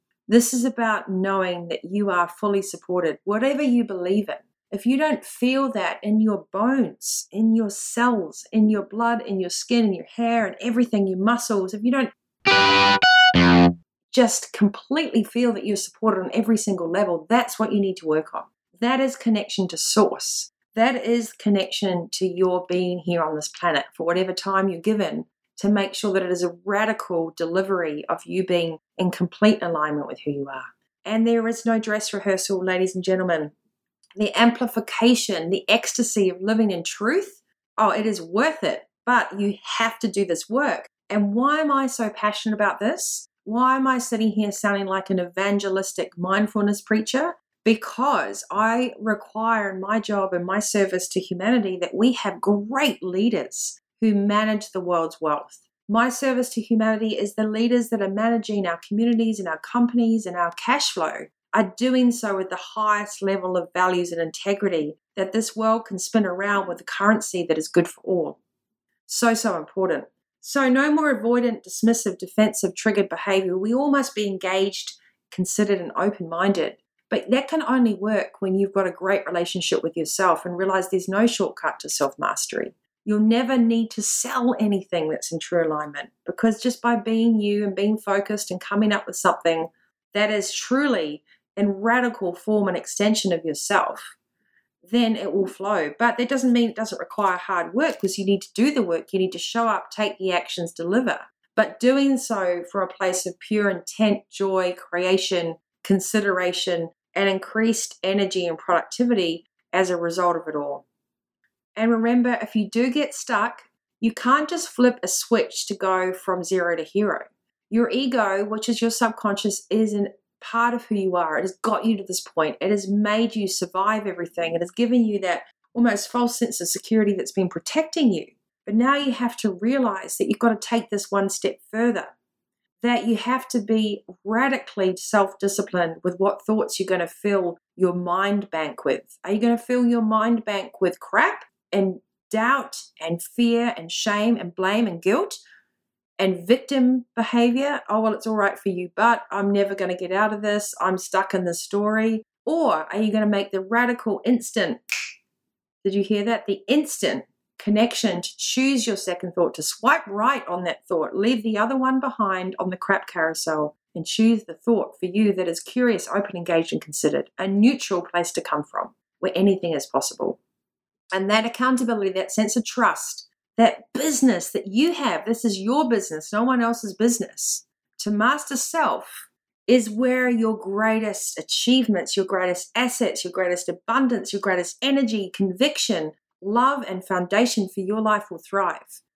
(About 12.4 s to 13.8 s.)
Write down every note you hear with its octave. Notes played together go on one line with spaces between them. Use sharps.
G4 B4
F#5
F2